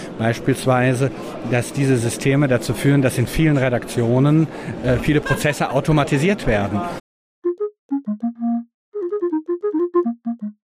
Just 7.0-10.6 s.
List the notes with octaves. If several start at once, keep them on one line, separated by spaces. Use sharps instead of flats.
F4
G#4
C#4
G#3
A#3
A#3
G#4
F4
G#4
F4
D#4
F4
G#4
D#4
F4
F4
A#3
A#3
G#3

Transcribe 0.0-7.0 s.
Beispielsweise, dass diese Systeme dazu führen, dass in vielen Redaktionen äh, viele Prozesse automatisiert werden,